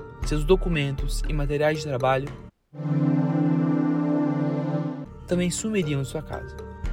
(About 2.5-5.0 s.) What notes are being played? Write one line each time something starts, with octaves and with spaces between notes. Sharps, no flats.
D3 E3 C4 D4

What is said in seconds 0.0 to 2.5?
Seus documentos e materiais de trabalho